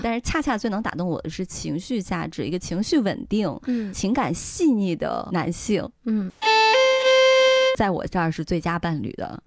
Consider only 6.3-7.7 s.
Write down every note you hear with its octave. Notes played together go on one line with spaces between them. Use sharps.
A4
C5
C5